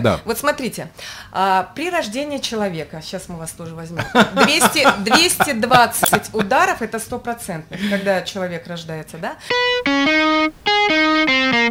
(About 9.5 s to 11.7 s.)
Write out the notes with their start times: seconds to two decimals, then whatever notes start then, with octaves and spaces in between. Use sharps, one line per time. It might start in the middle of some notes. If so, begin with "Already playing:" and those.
9.51 B4
9.87 C#4
10.06 D#4
10.67 G#4
10.90 D#4
11.28 C4
11.53 A#3